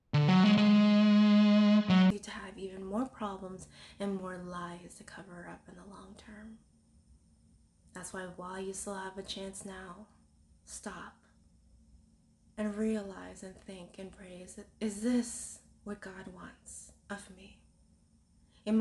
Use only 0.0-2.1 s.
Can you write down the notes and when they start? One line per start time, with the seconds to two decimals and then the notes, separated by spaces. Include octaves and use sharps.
0.14 D3
0.28 F#3
0.43 G#3
0.58 G#3
1.89 F#3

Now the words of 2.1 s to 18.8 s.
you to have even more problems and more lies to cover up in the long term. That's why, while you still have a chance now, stop and realize and think and pray is, is this what God wants of me? Am